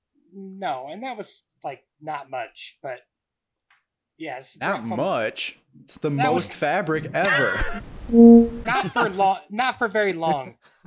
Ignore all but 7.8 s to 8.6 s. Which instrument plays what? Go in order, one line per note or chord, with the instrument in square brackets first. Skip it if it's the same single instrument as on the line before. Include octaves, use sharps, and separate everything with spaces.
[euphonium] A#3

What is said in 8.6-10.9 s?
not for long, not for very long.